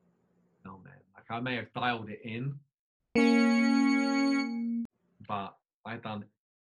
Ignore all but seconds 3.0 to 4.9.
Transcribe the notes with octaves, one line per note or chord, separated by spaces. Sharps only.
A#3 C#4 C#7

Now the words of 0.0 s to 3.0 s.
No, man. Like, I may have dialed it in,